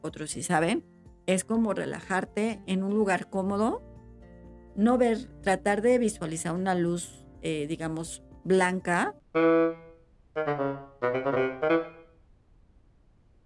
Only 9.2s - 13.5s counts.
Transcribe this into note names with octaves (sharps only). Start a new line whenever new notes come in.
E3
D#3
D3
C#3
B2
C3
C#3
B2
C3
D#3
E3